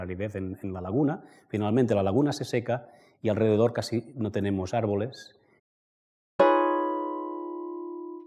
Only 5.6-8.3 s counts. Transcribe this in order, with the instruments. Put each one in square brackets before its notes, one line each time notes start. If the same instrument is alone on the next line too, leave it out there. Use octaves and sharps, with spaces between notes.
[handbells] D#4 F4 B5 [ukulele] G#4 B4 C#5